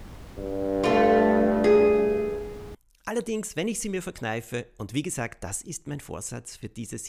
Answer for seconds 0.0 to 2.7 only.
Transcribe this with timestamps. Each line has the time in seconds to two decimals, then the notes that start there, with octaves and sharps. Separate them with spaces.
0.38 G2
0.84 A3 F4
1.64 G#4